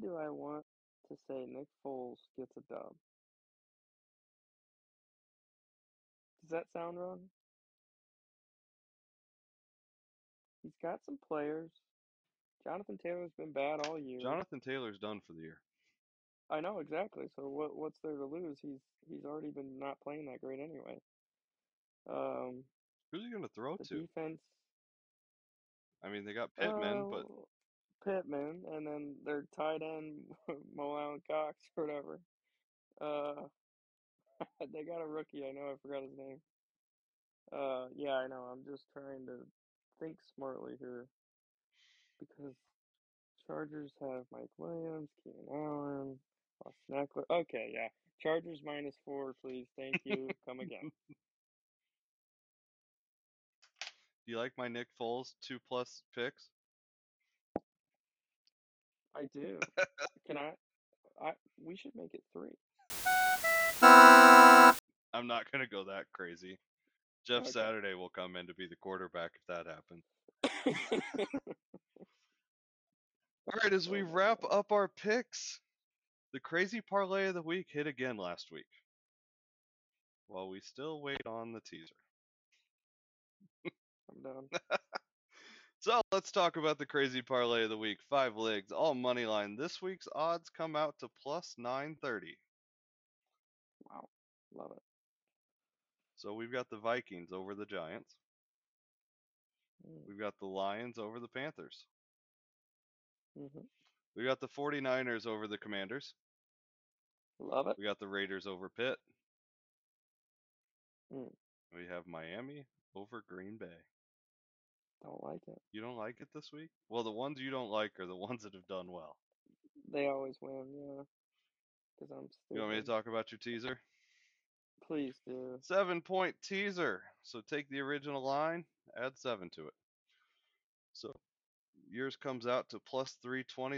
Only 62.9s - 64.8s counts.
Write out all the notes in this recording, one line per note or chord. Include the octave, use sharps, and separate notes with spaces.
F#5
E5
B3 C4 E4 F#5 E6 F6